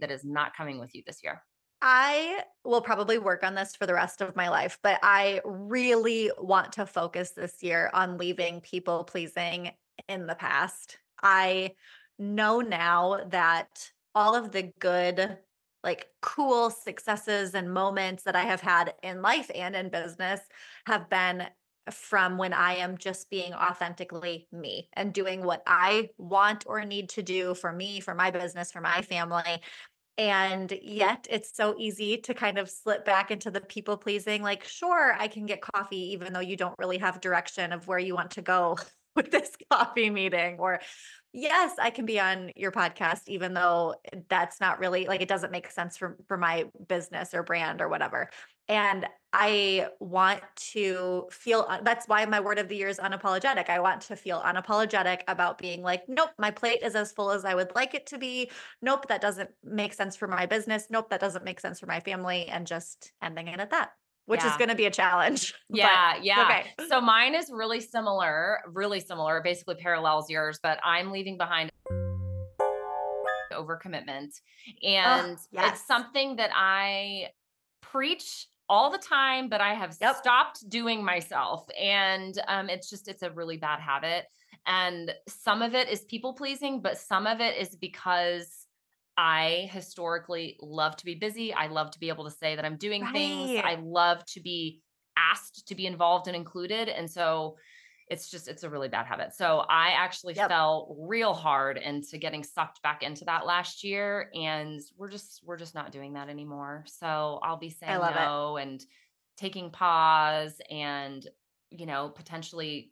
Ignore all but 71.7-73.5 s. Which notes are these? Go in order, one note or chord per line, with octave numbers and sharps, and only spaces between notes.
F#2 C5
G#4 C5 D5 F#5 G#5 A5
C5 D#5 F#5 D#6 G#6 A6